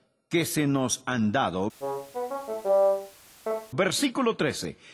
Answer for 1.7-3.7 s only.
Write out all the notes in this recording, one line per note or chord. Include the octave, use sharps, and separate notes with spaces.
C#3
B3
C#4
A3
G3
A3